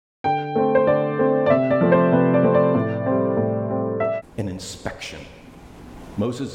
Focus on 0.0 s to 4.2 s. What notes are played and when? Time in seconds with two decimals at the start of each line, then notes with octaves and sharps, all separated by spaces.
0.24 D3 G5
0.55 A3 C4
0.75 C5
0.87 D3 D5
1.19 A3 C4
1.46 D5
1.50 C3 E5
1.70 D5
1.81 F3 A3 C4
1.92 C5
2.12 C3 B4
2.34 D5
2.43 F3 A3 C4
2.54 D5
2.75 A2
3.06 G3 C4
3.37 A2
3.69 G3 C4
4.00 E5